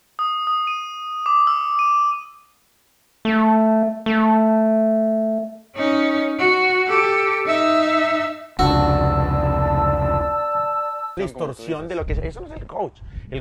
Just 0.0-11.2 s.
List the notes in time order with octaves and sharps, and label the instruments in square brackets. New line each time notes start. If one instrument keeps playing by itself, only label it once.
[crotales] D#6
D#6
D#7
D6
E6
D#7
[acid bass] A3
A3
[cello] C#4 D#4
F#4
G4 A4
D#4 E5
[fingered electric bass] F1 C#2 D4 [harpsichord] F#4 [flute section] D5 A5 [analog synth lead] E6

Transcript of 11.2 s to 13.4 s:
distorsión, como tú de lo que es. Eso no es el coach. El